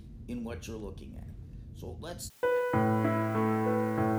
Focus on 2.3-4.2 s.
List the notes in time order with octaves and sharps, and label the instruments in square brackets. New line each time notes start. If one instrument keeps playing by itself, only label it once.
[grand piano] B4
A2
E4
A3
B4
A2